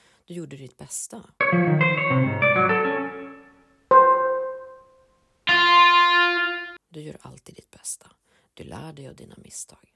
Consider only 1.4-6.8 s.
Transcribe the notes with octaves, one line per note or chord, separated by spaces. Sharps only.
C#5
F3
D#3
C5
C#5
C3
G#2
D5
F#3
A4
C#4
C5
F4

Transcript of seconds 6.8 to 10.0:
Du gör alltid ditt bästa. Du lär dig av dina misstag.